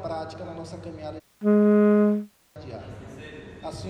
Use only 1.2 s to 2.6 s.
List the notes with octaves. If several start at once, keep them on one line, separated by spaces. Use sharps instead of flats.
G#3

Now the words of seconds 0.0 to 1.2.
prática na nossa caminhada